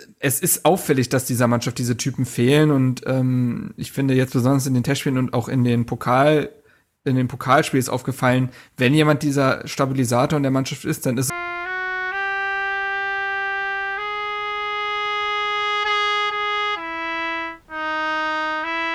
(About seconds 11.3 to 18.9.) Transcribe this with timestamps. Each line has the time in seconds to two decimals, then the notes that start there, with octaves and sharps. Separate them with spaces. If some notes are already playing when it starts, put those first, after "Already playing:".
Already playing: F4
11.65 F#4
12.12 G4
13.97 G#4
15.84 G#4
16.31 G#4
16.77 E4
17.71 D#4
18.64 E4